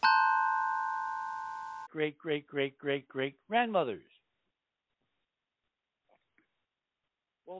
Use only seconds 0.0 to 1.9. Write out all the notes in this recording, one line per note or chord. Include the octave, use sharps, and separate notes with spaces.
A5 A#5 C6 F#6 G6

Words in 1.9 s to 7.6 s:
great, great, great, great, great grandmothers. Well,